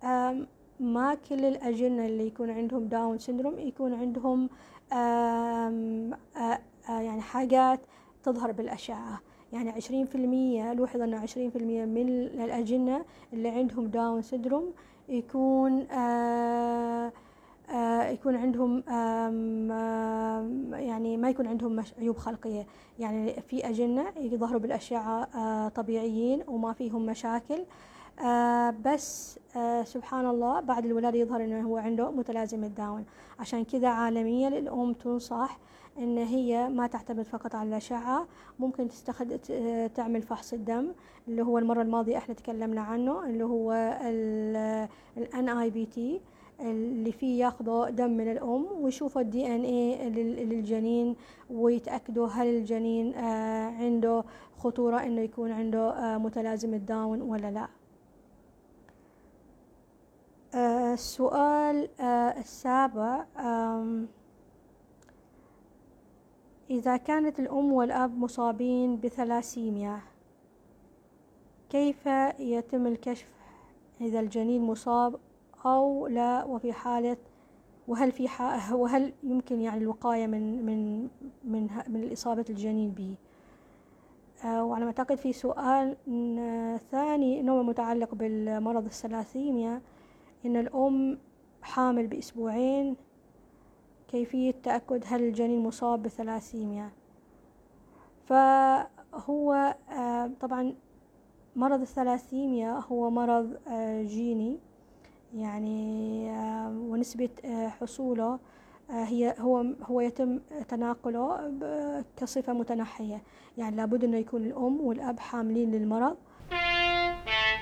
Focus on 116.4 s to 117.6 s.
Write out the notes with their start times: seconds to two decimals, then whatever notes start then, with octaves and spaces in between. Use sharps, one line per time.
116.51 F4
117.26 A3